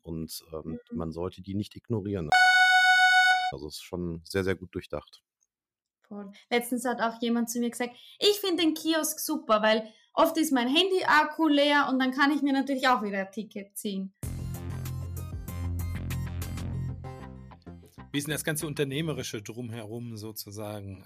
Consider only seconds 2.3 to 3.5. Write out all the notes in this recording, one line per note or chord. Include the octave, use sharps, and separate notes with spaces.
F#5 F#6